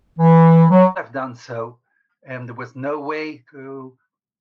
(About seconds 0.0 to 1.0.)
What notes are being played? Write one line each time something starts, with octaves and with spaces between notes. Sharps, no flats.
E3
F#3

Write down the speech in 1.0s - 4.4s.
have done so, um, there was no way to